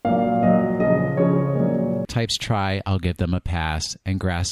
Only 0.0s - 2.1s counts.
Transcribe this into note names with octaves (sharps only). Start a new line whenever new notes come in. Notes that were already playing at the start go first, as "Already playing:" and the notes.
A#2 F#3 F5
A#2 F#3 D#5
C#3 F3 D#5
C#3 F3 C#5
A#2 F#3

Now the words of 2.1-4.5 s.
types try, I'll give them a pass, and grass